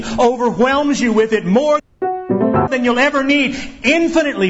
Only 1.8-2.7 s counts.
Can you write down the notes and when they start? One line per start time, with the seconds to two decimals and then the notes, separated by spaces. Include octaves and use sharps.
2.02 F#4
2.29 B2 F#3 G3
2.41 A3 C4
2.53 G1 D2 F#4 G4 A5 E6